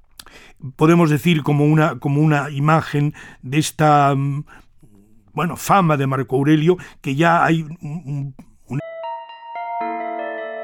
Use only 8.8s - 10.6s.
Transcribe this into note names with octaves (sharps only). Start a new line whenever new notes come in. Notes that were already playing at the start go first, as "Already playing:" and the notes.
Already playing: E5
A#5
A#5
F5
A#3 E4 A4 F5
E5
D5
E5